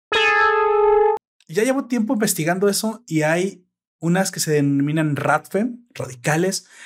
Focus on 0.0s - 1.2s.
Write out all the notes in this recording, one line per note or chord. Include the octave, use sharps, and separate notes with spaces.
G#4 A4